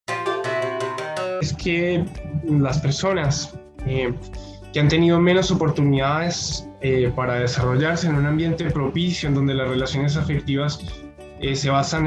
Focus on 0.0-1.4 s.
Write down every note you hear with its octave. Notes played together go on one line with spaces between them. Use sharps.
F3 F4 G4
A3 F4 G4
C3 E4 F#4
C3
C3
D#3
F#3